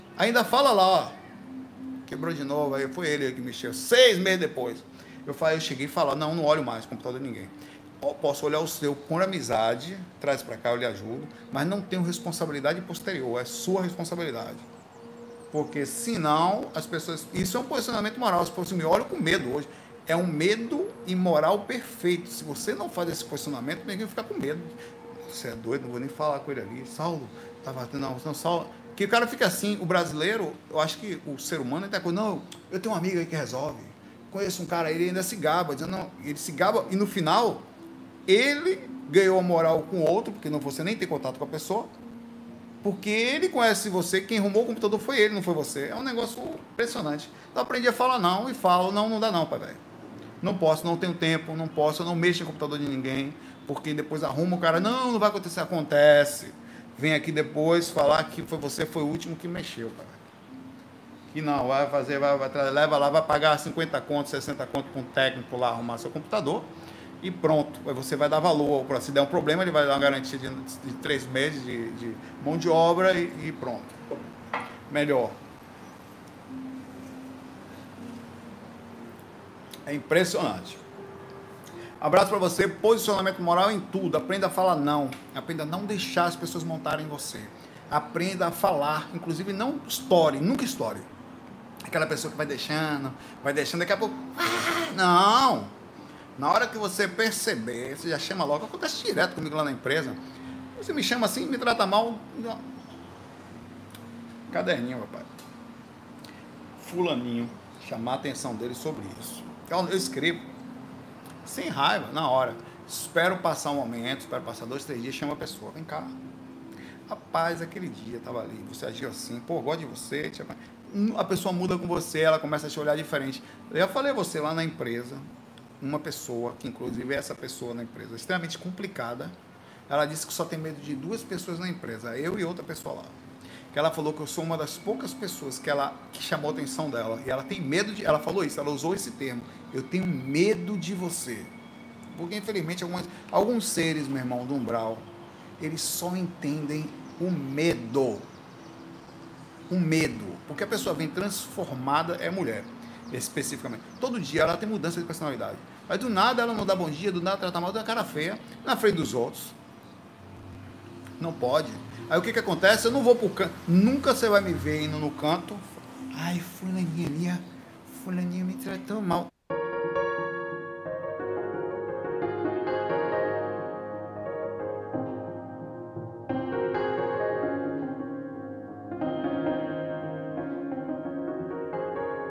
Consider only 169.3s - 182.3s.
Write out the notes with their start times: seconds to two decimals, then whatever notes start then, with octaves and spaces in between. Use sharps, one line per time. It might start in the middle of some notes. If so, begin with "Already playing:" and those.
169.50 F3 A#4 C#5
169.72 A#4 C#5
169.84 F3
169.95 A#4 C#5
170.18 F3
170.52 F3
170.86 F3 C5 D#5
171.03 A#4 C#5
171.19 G#2 F#4 A#4
171.36 F4 G#4
171.54 F3 F#4 A#4
171.71 A#4 C#5
171.88 F3 G#4 C5
172.05 F#4 A#4
172.21 G#2 F4 G#4
172.44 D#4 F#4
172.56 G#2
172.67 G#4 C5
172.89 F3 A#4 C#5
173.12 C5 D#5
173.24 G#2
173.58 F3
173.92 G#2
174.16 D#5
174.25 F3 A#4 C#5
174.43 A#4 C#5
174.59 G#2 G#4 C5
174.93 A#2 C4 D#4
175.27 F3
175.61 F3
175.96 A#2
176.29 A#2 C4
176.52 F#4 A#4
176.64 F3
176.74 G#4 C5
176.97 F3 A#4 C#5
177.14 C#5
177.19 C5 D#5
177.32 A#2
177.42 C#4 F4
177.65 D#3 C#4
177.82 C4
177.99 D#3 C#4
178.33 G#2
178.68 G#2
178.91 F4
179.01 D#3 C4 D#4
179.24 C#4 F4
179.35 D#3
179.46 C4 D#4
179.69 D#3
180.03 D#3
180.37 D#3 C#4 F4
180.54 C#4
180.71 D#3 C4
180.88 C4 D#4
181.05 F2 C#4 F4
181.28 D#4 F#4
181.40 F2
181.50 F#4 A#4
181.73 F2 G#4 C5
181.96 A#4 C#5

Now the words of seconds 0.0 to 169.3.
ainda fala lá, ó quebrou de novo, aí foi ele que mexeu, seis meses depois. Eu falei, eu cheguei e falei, não, não olho mais o computador de ninguém. Posso olhar o seu por amizade, traz para cá, eu lhe ajudo, mas não tenho responsabilidade posterior, é sua responsabilidade. Porque senão as pessoas. Isso é um posicionamento moral. As pessoas me olham com medo hoje. É um medo imoral perfeito. Se você não faz esse posicionamento, ninguém fica com medo. Você é doido, não vou nem falar com ele ali. Saulo, tava. Não, não, Saulo. Que o cara fica assim, o brasileiro, eu acho que o ser humano até coisa, não, eu tenho um amigo aí que resolve. Conheço um cara, ele ainda se gaba, dizendo, não, ele se gaba, e no final, ele ganhou a moral com o outro, porque não você nem tem contato com a pessoa, porque ele conhece você, quem arrumou o computador foi ele, não foi você. É um negócio impressionante. Então aprendi a falar não e falo, não, não dá não, pai velho. Não posso, não tenho tempo, não posso, eu não mexo em computador de ninguém, porque depois arruma o cara, não, não vai acontecer, acontece vem aqui depois falar que foi você foi o último que mexeu, cara. Que não, vai fazer, vai, vai leva lá, vai pagar 50 contos, 60 contos para um técnico lá arrumar seu computador e pronto. Aí você vai dar valor. Se der um problema, ele vai dar uma garantia de, de três meses de, de, mão de obra e, e pronto. Melhor. É impressionante. Abraço para você. Posicionamento moral em tudo. Aprenda a falar não. Aprenda a não deixar as pessoas montarem em você. Aprenda a falar, inclusive não story, nunca story. Aquela pessoa que vai deixando, vai deixando, daqui a pouco. Ah, não! Na hora que você perceber, você já chama logo. Acontece direto comigo lá na empresa. Você me chama assim, me trata mal. Caderninho, papai. Fulaninho. Chamar a atenção dele sobre isso. Eu, eu escrevo sem raiva, na hora. Espero passar um momento, espero passar dois, três dias, chama a pessoa, vem cá. Rapaz, aquele dia tava ali, você agiu assim, pô, gosto de você. A pessoa muda com você, ela começa a te olhar diferente. Eu já falei você lá na empresa, uma pessoa, que inclusive é essa pessoa na empresa, extremamente complicada. Ela disse que só tem medo de duas pessoas na empresa, eu e outra pessoa lá que ela falou que eu sou uma das poucas pessoas que ela que chamou a atenção dela e ela tem medo de, ela falou isso, ela usou esse termo. Eu tenho medo de você. Porque infelizmente alguns, alguns seres, meu irmão, do umbral, eles só entendem o medo. O medo, porque a pessoa vem transformada é mulher, especificamente. Todo dia ela tem mudança de personalidade. Mas do nada ela não dá bom dia, do nada ela trata mal da cara feia na frente dos outros. Não pode. Aí o que que acontece? Eu não vou pro canto. Nunca você vai me ver indo no canto. Ai, fulaninha ali, fulaninha me tratou mal.